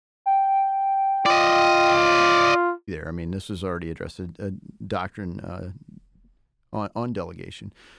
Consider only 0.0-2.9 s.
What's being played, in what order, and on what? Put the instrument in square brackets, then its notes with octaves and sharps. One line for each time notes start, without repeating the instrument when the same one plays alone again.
[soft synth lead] G5
[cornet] F4 [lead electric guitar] D5 D#5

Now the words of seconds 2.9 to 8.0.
there. I mean, this was already addressed a, a doctrine uh, on, on, delegation,